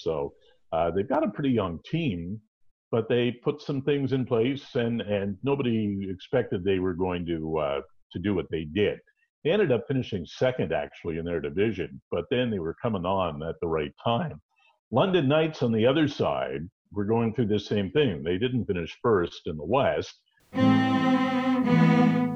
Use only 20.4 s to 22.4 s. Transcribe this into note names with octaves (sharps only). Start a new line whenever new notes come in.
A2 E3 G#3 C4
A2 E3 G#3 B3